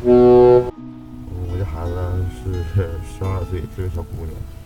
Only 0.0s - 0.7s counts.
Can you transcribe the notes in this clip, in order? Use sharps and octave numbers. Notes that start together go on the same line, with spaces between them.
B2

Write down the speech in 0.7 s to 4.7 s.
我这孩子是十二岁，是个小姑娘，